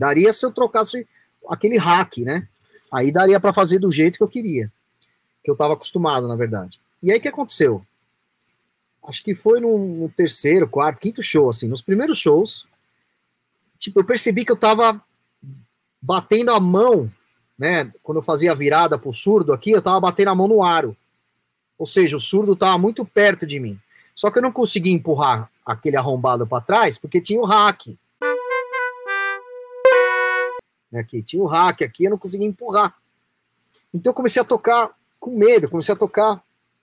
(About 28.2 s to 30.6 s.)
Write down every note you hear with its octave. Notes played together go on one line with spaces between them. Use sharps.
D4 B4
C5
C5
B4
G4
C5
F#4 B4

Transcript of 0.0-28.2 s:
Daria se eu trocasse aquele hack, né? Aí daria para fazer do jeito que eu queria, que eu tava acostumado, na verdade. E aí o que aconteceu? Acho que foi no, terceiro, quarto, quinto show, assim, nos primeiros shows, tipo, eu percebi que eu tava batendo a mão né? Quando eu fazia a virada pro surdo aqui, eu tava batendo a mão no aro. Ou seja, o surdo tava muito perto de mim. Só que eu não conseguia empurrar aquele arrombado para trás, porque tinha o hack.